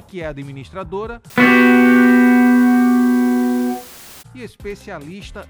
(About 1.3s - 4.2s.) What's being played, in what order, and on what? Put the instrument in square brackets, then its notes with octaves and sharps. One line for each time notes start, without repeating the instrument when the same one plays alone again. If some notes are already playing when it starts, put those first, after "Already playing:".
[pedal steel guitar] B3 F#4 G4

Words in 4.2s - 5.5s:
e especialista